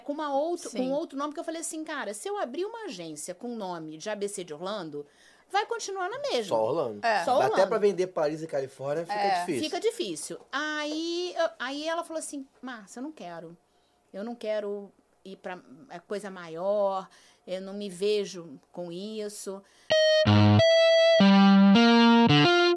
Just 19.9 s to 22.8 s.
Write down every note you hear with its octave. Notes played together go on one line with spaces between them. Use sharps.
D#5
G#2
E5
G3
A#3
D3
F4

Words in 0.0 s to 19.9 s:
Com uma outro, com outro nome que eu falei assim, cara, se eu abrir uma agência com o nome de ABC de Orlando, vai continuar na mesma. Só Orlando. É. Só Até Orlando. pra vender Paris e Califórnia fica É. difícil. Fica difícil. Aí, eu- aí ela falou assim, Márcia, eu não quero. Eu não quero ir para coisa maior, eu não me vejo com isso.